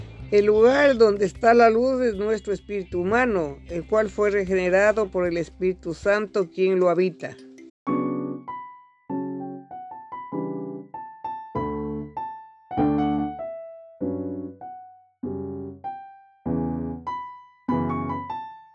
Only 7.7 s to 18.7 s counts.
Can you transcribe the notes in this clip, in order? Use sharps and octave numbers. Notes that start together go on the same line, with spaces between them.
C#3 F#3 B3 D4 C#6
B5
C#3 F#3 C#4 A5
G5
F#5
A5
B5
C#3 E3 G3 D4 B5
A5
A5
D2 D3 A3 B5
A5
F#5
D2 D3 A3 D4 G5
F#5
F#5
E5
G2 F#3 C#4 B4
F#5
F#2 C#3 G3
G5
E2 C#3 E3
B5
F#2 C#3 E3 B3 B5
C#6
B5
A5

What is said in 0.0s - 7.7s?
El lugar donde está la luz es nuestro espíritu humano, el cual fue regenerado por el Espíritu Santo quien lo habita.